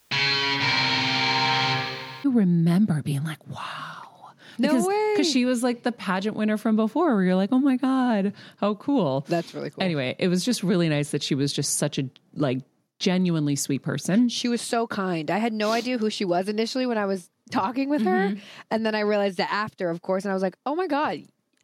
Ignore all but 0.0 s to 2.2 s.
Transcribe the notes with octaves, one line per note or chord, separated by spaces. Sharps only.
C#3
C3 A#4